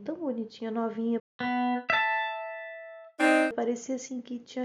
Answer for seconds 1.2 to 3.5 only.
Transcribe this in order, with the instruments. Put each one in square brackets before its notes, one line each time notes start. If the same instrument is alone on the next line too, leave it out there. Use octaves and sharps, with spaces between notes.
[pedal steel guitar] B3
E5 A5
[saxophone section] C4 D4 D#4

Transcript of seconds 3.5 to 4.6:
parecia assim que tinha